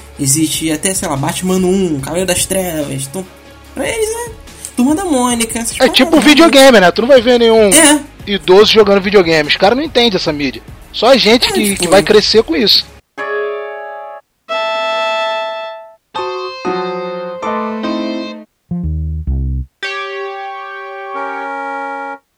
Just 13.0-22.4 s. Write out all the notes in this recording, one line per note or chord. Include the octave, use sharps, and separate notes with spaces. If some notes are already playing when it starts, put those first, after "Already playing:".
G#4 C#5 D5 E5
E5 A5
F#4 C5 A5 C#6 D#6
F3 F#3 F#4 A5 D#6
A3 A4 B4 D#5 A5 C6 D6
C4 D#4 E4 C5
F3
D#2
C2
G4 C#5
C#4 A#4